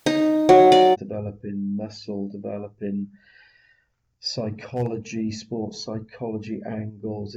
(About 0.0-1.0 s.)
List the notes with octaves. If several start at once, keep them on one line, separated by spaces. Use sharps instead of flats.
D#4
F#3
D5